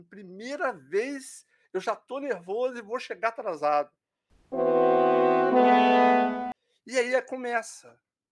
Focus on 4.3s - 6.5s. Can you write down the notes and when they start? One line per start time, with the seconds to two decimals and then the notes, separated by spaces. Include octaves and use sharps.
4.53 E3 B3 C4 F#4 C5
5.52 G#3 A3 B3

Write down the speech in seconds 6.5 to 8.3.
E aí começa